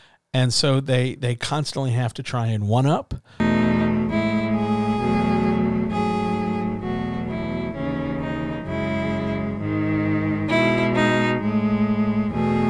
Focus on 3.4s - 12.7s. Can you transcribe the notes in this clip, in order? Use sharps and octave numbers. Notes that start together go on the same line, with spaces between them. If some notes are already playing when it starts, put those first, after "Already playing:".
Already playing: E2 B2 A3 D#4
A2 G#3 E4
G#4
E2 B2 F#3 A3
G#2 F#3 A3 G#4
E2 B2 F#3 A3 F#4
E4
D#2 C#3 E3 C#4
D#4
F#2 C#3 G#3 E4
G#2 D#3 G#3
B2 G#3 E4
D#4
A2 G#3
E2 B2 A3 G#4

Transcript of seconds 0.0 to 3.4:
And so they they constantly have to try and one up